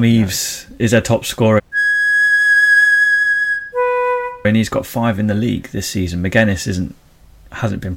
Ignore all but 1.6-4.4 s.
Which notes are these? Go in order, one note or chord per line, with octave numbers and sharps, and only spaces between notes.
G#6
B4